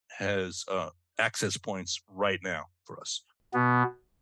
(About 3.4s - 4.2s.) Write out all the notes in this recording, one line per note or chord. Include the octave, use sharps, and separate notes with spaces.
B2 B3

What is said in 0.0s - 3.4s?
has, uh, access points right now for us.